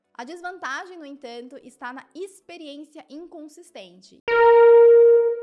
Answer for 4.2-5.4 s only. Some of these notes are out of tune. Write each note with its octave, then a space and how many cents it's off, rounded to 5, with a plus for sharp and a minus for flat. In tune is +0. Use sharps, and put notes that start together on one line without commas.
A#4 +5